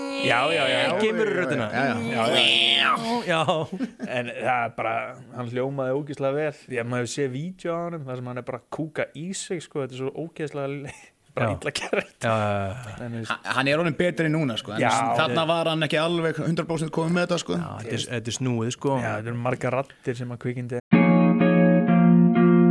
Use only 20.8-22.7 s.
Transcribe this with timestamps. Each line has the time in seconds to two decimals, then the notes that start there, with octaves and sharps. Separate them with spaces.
20.93 F3 A#3 D#4 G#4 C#5
21.40 F3 A#3 D#4 G#4 C#5
21.88 F3 A#3 F4
22.35 F3 A#3 F4